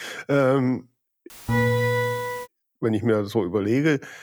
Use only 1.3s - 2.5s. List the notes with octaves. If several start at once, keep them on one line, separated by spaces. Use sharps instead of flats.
A#2 B4